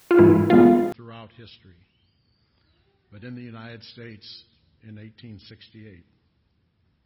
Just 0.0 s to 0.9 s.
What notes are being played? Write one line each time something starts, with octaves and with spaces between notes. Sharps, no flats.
F4
G#2 E3 G#3 E4
B2 G#3 B3 F4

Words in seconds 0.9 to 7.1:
throughout history, but in the United States in 1868.